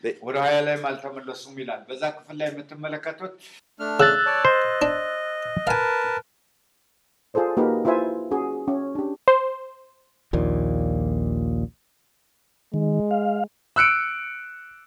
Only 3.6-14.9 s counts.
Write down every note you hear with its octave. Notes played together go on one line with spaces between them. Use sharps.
A3 D4 F6
C#3 E6 F#6 A6
C#5 D5 A5
C5 D#5
D4
A#4 B4 F5 G#5 A5
F4 G#4 A4 C5 D5
A#3 D#4 F#4 G4 A#4 B4
E4 F4 B4 C5 E5 G#5
C#4 F#4 G#4
C#4
D4 G4
C5
A#1 D#2 A#2
D#3 G#3
F5
E6 F#6 C#7 D7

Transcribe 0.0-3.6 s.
ወደ ኋላ ላይም አልተመለሱም ይላል። በዛ ክፍል ላይ የምትመለከቱት